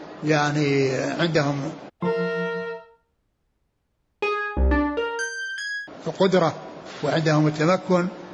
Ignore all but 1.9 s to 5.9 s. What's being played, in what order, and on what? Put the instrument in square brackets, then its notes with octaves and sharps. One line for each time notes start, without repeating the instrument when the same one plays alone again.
[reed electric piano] F3 C6 [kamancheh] A#4 E5
[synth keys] G#4
C2
D4
A#4
G6
G#6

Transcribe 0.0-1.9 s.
يعني عندهم